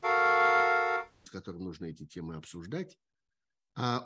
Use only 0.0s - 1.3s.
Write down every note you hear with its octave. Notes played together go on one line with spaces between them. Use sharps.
F#4 A4 A#4 F5